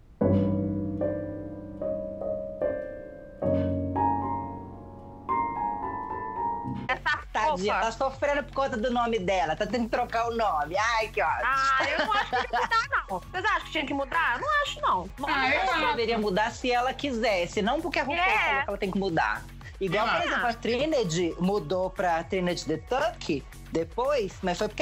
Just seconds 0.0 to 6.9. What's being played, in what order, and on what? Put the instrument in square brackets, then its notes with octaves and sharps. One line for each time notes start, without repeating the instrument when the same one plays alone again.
[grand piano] A1 G2 D#3 B4 C#5
C5 D5
C#5 D#5
C#5 D#5
C5 D5
F#1 F#2 D3 C#5 D#5
G#5 A#5
A#5 C6
A#5 C6
G#5 A#5
A5 B5
A5 B5
G#5 A#5
C2 A#2